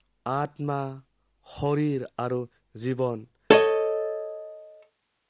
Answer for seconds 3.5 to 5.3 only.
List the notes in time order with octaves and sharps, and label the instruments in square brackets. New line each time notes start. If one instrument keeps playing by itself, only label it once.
[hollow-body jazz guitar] A4 C#5 D#5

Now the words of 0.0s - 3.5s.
আত্মা শৰীৰ আৰু জীৱন